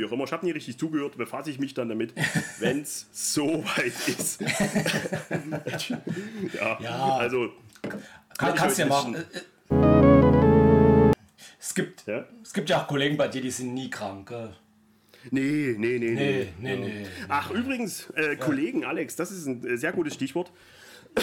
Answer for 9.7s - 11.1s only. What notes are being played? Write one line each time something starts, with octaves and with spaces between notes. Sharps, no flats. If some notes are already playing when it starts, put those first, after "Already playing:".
Already playing: E2 C#3 G#3 B3
D#4 D#5
C#4 C#5
B3 B4
B4
A3 A4